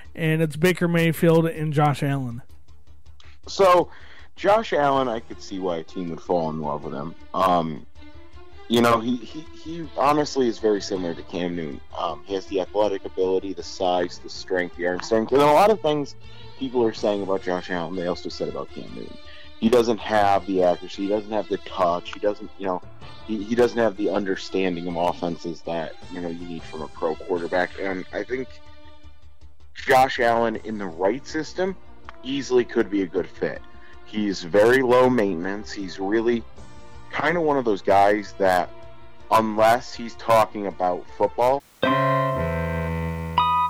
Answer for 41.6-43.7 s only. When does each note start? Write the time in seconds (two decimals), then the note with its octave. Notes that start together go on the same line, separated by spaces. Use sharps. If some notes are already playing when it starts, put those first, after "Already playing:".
41.83 C#3 C5 E5 C6
42.36 E2
43.38 B5 D#6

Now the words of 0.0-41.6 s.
and it's Baker Mayfield and Josh Allen. So, Josh Allen, I could see why a team would fall in love with him. Um, you know, he, he, he honestly is very similar to Cam Newton. Um, he has the athletic ability, the size, the strength, the arm strength, and a lot of things people are saying about Josh Allen, they also said about Cam Newton. He doesn't have the accuracy, he doesn't have the touch, he doesn't, you know, he, he doesn't have the understanding of offenses that, you know, you need from a pro quarterback. And I think Josh Allen in the right system easily could be a good fit. He's very low maintenance. He's really kind of one of those guys that, unless he's talking about football,